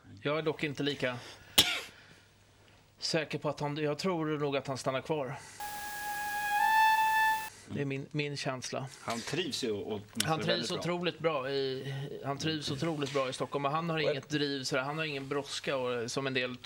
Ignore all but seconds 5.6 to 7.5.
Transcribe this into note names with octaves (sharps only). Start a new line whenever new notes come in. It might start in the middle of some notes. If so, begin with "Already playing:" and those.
Already playing: G#5
A5
A5